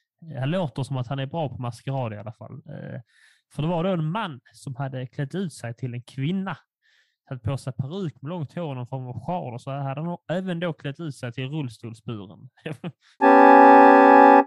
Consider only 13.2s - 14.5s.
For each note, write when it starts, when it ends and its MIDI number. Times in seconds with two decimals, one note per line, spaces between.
13.22 14.40 59
13.22 14.40 61
13.22 14.40 67
13.22 14.40 80
13.22 14.40 81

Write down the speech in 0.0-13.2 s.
han låter som att han är bra på maskerad i alla fall. För det var då en man som hade klätt ut sig till en kvinna. Hade på sig peruk med långt hår och någon form av sjal och så hade han även då klätt ut sig till rullstolsburen.